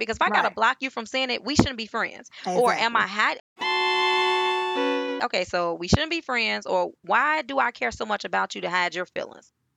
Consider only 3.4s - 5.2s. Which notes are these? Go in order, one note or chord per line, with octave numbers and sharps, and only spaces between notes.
F#4 A5 C6
C#4 B4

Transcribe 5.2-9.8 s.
Okay, so we shouldn't be friends. Or why do I care so much about you to hide your feelings?